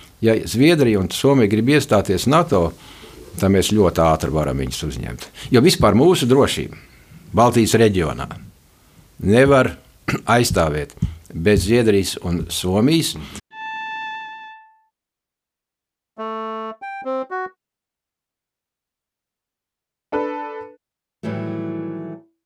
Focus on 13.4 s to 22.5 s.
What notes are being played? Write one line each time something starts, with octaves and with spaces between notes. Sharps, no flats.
A5
A3
G5
C4
F#4
D4 A4 B4
A2 D#3 E3 F#3 G3 A3